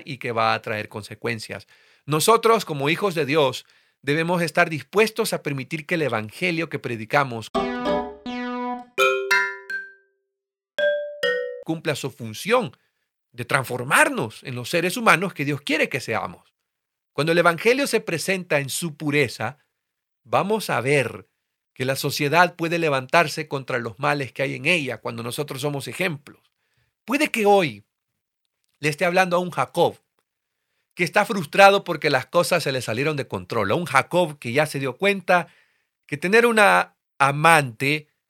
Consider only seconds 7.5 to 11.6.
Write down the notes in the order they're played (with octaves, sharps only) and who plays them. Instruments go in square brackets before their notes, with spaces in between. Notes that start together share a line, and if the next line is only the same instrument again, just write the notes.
[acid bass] B3 [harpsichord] G4 E5 C#6
[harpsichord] D4 G#4 A4
[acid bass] B3
[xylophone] G4 C5 E6 F6 D#7 G7
B5 F6 G6 A6 A#6 C7
G6
D5
B4 C#5 A#6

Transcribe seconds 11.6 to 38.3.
cumpla su función de transformarnos en los seres humanos que Dios quiere que seamos. Cuando el Evangelio se presenta en su pureza, vamos a ver que la sociedad puede levantarse contra los males que hay en ella cuando nosotros somos ejemplos. Puede que hoy le esté hablando a un Jacob que está frustrado porque las cosas se le salieron de control, a un Jacob que ya se dio cuenta que tener una amante